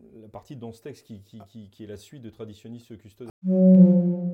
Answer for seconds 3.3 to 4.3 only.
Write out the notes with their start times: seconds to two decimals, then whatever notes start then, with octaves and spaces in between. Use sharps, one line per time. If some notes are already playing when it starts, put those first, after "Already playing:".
3.44 F#3
3.76 F3